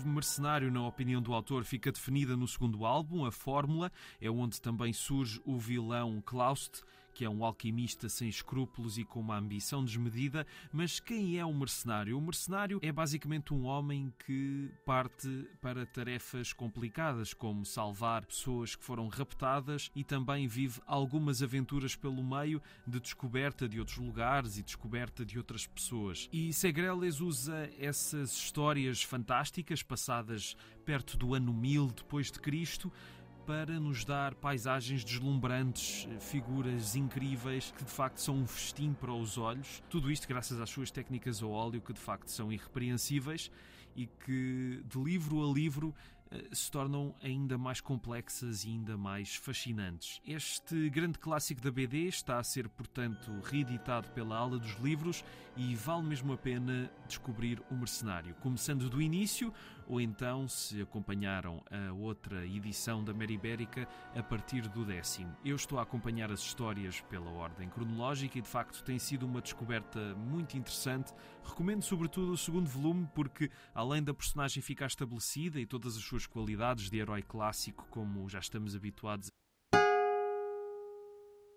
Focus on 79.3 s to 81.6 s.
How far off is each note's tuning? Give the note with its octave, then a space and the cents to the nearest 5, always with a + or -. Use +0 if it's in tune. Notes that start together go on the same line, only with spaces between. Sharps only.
G#4 -15 F#5 -35